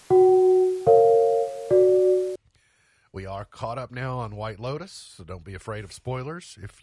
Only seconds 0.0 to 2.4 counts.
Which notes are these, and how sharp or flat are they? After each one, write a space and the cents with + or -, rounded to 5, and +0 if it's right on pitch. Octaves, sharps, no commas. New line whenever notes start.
F#4 +0 F#5 +40
A#4 -30 C#5 -15 F5 +0
F#4 +0 D5 +0